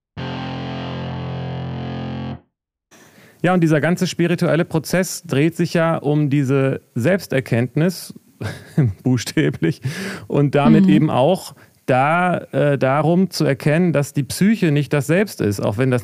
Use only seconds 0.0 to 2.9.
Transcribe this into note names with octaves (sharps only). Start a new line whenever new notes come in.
F2 C3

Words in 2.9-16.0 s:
Ja, und dieser ganze spirituelle Prozess dreht sich ja um diese Selbsterkenntnis, buchstäblich, und damit mhm. eben auch da, äh, darum zu erkennen, dass die Psyche nicht das Selbst ist, auch wenn das